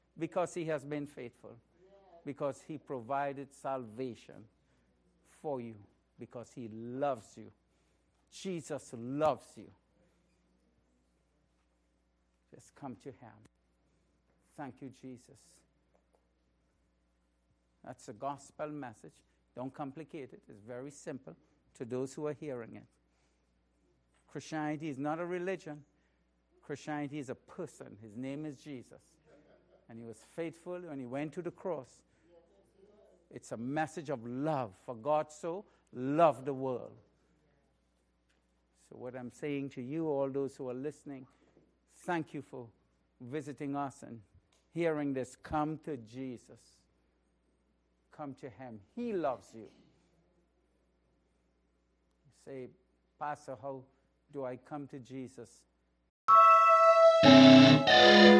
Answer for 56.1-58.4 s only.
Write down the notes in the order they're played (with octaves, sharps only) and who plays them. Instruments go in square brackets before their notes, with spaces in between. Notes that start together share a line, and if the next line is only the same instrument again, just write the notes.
[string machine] E5 [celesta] C#6 [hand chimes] E6
[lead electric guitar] D3 C4 [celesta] C#5 G#5
[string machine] G#3 F4 B4 [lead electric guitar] D5 D#5 [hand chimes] F#5 A6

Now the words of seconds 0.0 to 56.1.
because he has been faithful, because he provided salvation for you, because he loves you. Jesus loves you. Just come to him. Thank you, Jesus. That's a gospel message. Don't complicate it. It's very simple to those who are hearing it. Christianity is not a religion. Christianity is a person. His name is Jesus. And he was faithful when he went to the cross. It's a message of love. For God so loved the world. So, what I'm saying to you, all those who are listening, thank you for visiting us and hearing this. Come to Jesus. Come to him. He loves you. You say, Pastor, how do I come to Jesus?